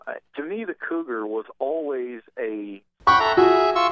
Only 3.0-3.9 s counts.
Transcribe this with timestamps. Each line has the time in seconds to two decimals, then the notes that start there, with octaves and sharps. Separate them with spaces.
3.07 F#5 G5 B5 C#6
3.20 A4 E5 A#5
3.37 F#4 G#4 E5
3.76 F4 C#6 E6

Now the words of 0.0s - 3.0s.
I, to me, the Cougar was always a